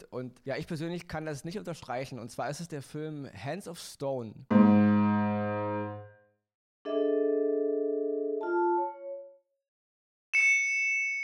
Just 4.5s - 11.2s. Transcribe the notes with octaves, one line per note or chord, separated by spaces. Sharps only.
G#2
D4 G#4 A4 D#5 E5
F4 A5
C#5
C#7 E7